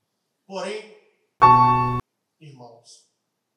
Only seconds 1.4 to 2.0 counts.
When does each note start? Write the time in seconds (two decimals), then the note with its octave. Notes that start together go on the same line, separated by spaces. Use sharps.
1.42 B2 A5 C#6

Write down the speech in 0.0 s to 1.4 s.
Porém,